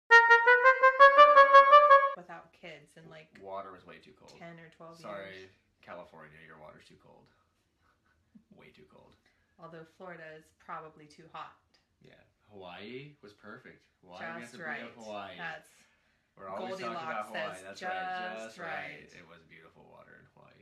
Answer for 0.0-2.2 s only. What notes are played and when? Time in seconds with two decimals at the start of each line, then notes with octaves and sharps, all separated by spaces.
0.11 A#4
0.30 A#4
0.47 B4
0.64 C5
0.83 C5
1.00 C#5
1.18 D5
1.36 C#5
1.54 C#5
1.72 D5
1.90 C#5